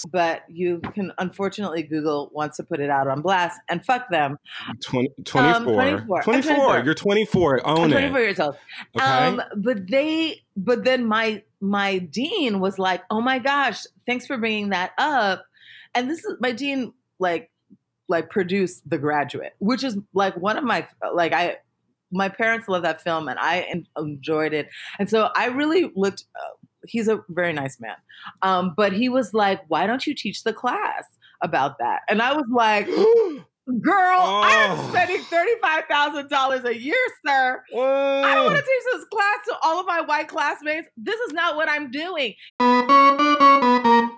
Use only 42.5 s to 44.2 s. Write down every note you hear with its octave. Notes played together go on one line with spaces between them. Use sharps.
B3
C#4
D4
C#4
B3
A#3